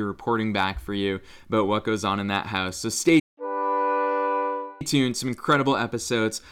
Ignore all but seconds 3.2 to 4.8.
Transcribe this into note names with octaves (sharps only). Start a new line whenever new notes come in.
D4 G4 B4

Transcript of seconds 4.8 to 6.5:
tuned, some incredible episodes